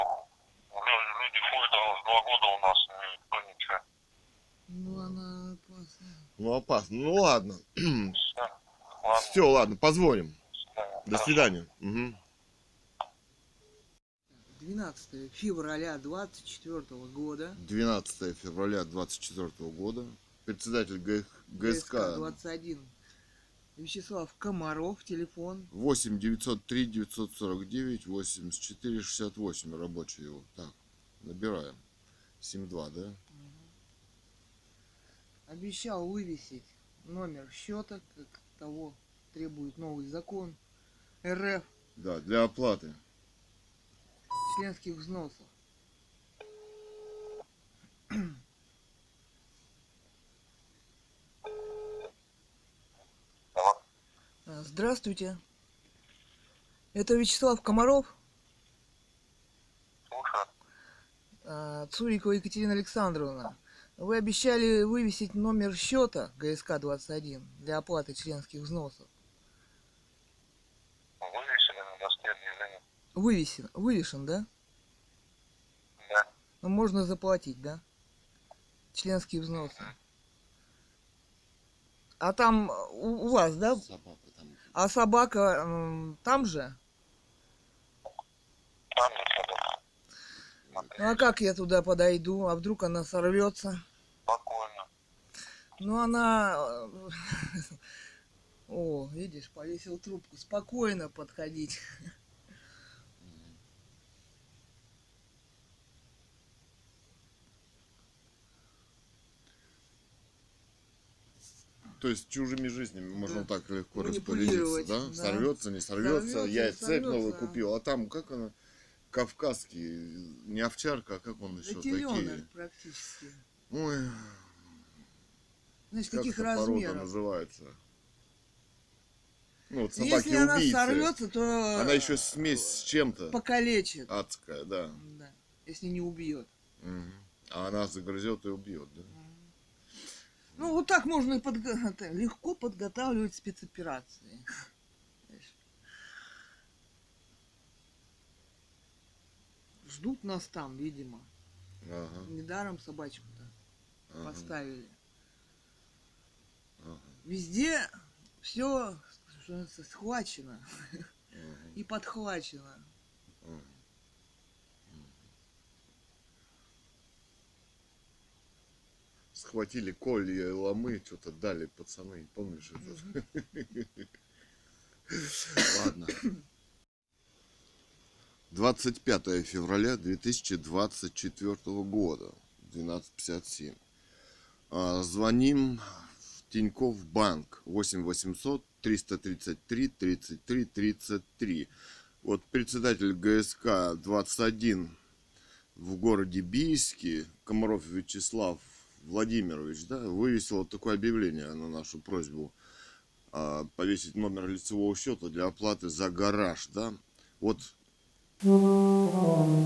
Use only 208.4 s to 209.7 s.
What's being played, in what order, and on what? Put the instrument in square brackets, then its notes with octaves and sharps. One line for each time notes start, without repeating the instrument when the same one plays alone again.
[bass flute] G3
G3
F3
F#3
E3
D#3
D#3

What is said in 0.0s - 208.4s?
лю- люди ходят, а два года у нас, никто ничего. Ну она опасная. Ну опасно. Ну ладно. Всё. Ладно. Все, ладно, позвоним. До свидания. Мгм. 12 февраля 24 года. 12 февраля 24 года. Председатель Г- ГСК 21. Вячеслав Комаров, телефон. 8 903 949 84 68 рабочий его. Так, набираем. 72, да? Обещал вывесить номер счета, как того требует новый закон РФ. Да, для оплаты. Членских взносов. Здравствуйте. Это Вячеслав Комаров, Слушаю. а, Цурикова Екатерина Александровна. Вы обещали вывесить номер счета ГСК-21 для оплаты членских взносов. Вывесили на доске объявление. Вывесен, вывешен, да? Да. Ну, можно заплатить, да? Членские взносы. А там э, у, у вас, да? Собака там. А собака м, там же? Там же собака. Ну а как я туда подойду? А вдруг она сорвется? Спокойно. Ну она... э, О, видишь, повесил трубку. Спокойно подходить. То есть чужими жизнями можно Да. так легко распорядиться, да? да. Сорвется, не сорвется. Сорвется, Я не цепь новую купил, а там как она? Кавказский, не овчарка, а как он еще Да такие? практически. Ой, Значит, как каких эта порода размеров? называется? Ну, вот Если собаки она убийцы. сорвется, то Она еще смесь с чем-то. покалечит. Адская, да. Да, если не убьет. Мгм. А она загрызет и убьет, да? Ну, вот так можно и подго- легко подготавливать спецоперации. Ждут нас там, видимо. Ага, Недаром собачку-то ага, поставили. ага, Везде все схвачено ага, и подхвачено. ага. Схватили колья и ломы, что-то дали пацаны, помнишь это? Ладно. 25 февраля 2024 года, 12.57. А, Звоним в Тиньков банк 8 800 333 33 33. Вот председатель ГСК 21 в городе Бийске, Комаров Вячеслав Владимирович, да, вывесил вот такое объявление на нашу просьбу а, повесить номер лицевого счета для оплаты за гараж, да. Вот